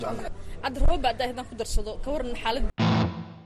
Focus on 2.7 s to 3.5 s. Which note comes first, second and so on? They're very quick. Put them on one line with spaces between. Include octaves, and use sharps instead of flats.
A2 E3 F2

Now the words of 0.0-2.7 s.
jeclaa hadda rooba haddaa haddaan ku darsado ka waran xaaladda